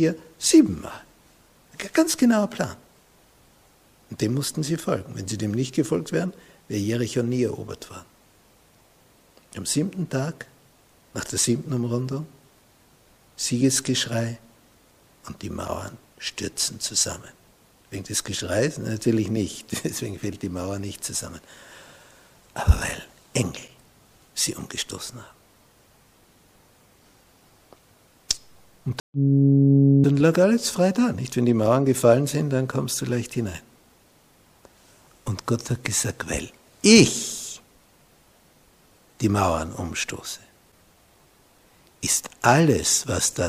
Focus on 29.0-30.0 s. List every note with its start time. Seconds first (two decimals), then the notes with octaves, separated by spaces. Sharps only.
29.16 C#3